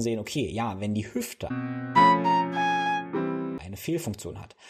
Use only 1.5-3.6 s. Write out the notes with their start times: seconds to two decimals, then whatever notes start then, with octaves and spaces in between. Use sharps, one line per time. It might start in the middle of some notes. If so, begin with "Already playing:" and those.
Already playing: B2 C4
1.96 F3 A3 C#4 B5
2.25 A#5
2.54 G#5
3.13 E3 G3 C4 E4